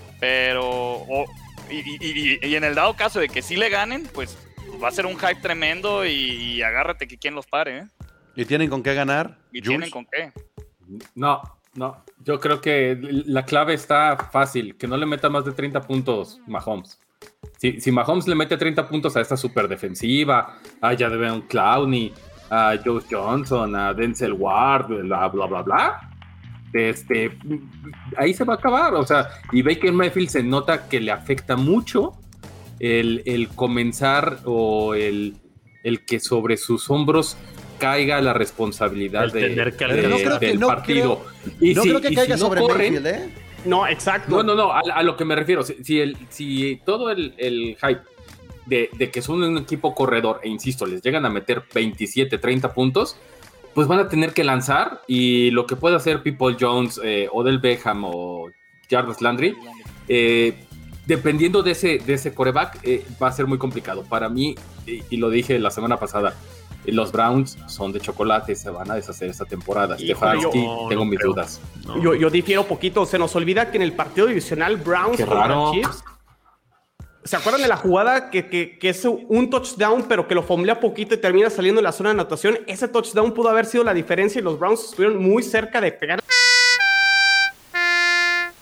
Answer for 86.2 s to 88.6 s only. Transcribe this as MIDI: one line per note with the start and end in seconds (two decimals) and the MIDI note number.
86.31 86.75 71
86.80 87.46 79
87.75 88.47 65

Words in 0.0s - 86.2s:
Pero, o- y, y- y- y en el dado caso de que sí le ganen, pues va a ser un hype tremendo y, y agárrate que quien los pare, ¿eh? ¿Y tienen con qué ganar? Y Jules? tienen con qué. No, no. Yo creo que la clave está fácil, que no le meta más de 30 puntos Mahomes. Si, si Mahomes le mete 30 puntos a esta super defensiva, a Jadeveon Clowney, a Joe Johnson, a Denzel Ward, bla, bla, bla, bla, este, ahí se va a acabar. O sea, y Baker Mayfield se nota que le afecta mucho el, el comenzar o el, el que sobre sus hombros caiga la responsabilidad de, tener que de- no creo que- del no partido. y no si, creo que y caiga si no sobre corren- Mayfield, ¿eh? No, exacto. no, no, no, a, a lo que me refiero. Si, si el, si todo el, el hype de, de que son un equipo corredor, e insisto, les llegan a meter 27, 30 puntos, pues van a tener que lanzar. Y lo que puede hacer People Jones, eh, Odell Beckham o Jarvis Landry, eh, dependiendo de ese, de ese coreback, eh, va a ser muy complicado. Para mí, y, y lo dije la semana pasada, eh, los Browns son de chocolate, se van a deshacer esta temporada. Stefanski, yo- tengo no mis creo. dudas. No. Yo, yo difiero poquito. Se nos olvida que en el partido divisional Browns Qué contra raro. Chiefs. ¿Se acuerdan de la jugada que, que- que es un touchdown, pero que lo fomblea poquito y termina saliendo en la zona de anotación? Ese touchdown pudo haber sido la diferencia y los Browns estuvieron muy cerca de pegar